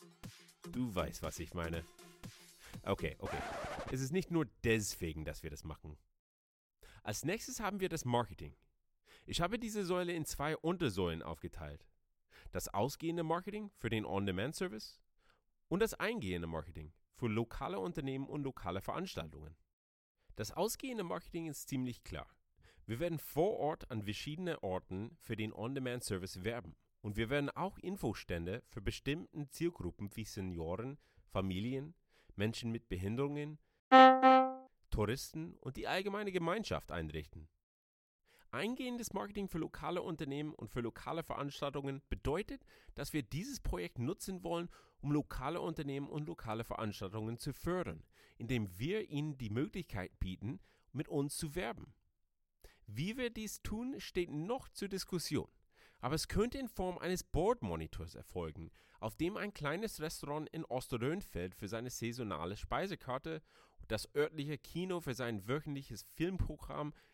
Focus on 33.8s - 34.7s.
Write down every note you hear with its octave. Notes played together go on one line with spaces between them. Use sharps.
C4
C4